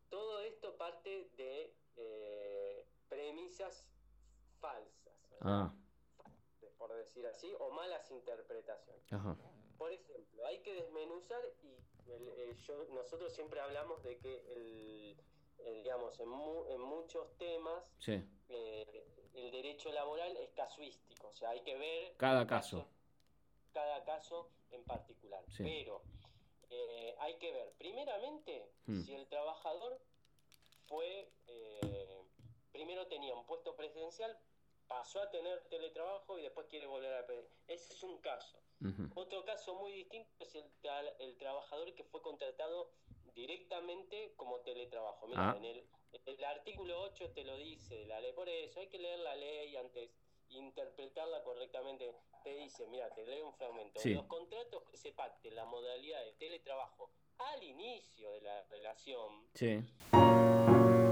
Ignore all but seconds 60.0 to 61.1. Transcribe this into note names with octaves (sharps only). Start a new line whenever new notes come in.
A#2 F#3 C#4 A#5
A#2 F#3 C#4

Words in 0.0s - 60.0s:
todo esto parte de eh, premisas falsas. Ah. Por decir así, o malas interpretaciones. Por ejemplo, hay que desmenuzar y nosotros siempre hablamos de que el, digamos, en, muchos temas eh, el derecho laboral es casuístico, o sea, hay que ver cada caso cada caso en particular. Pero eh, hay que ver, primeramente, hmm. si el trabajador fue, eh, primero tenía un puesto presencial, pasó a tener teletrabajo y después quiere volver a pedir. Ese es un caso. Otro caso muy distinto es el, el, trabajador que fue contratado directamente como teletrabajo. Mira, ah. en el, el artículo 8 te lo dice la ley, por eso hay que leer la ley antes interpretarla correctamente, te dice, mira, te leo un fragmento. Los contratos que se pacten la modalidad de teletrabajo al inicio de la relación,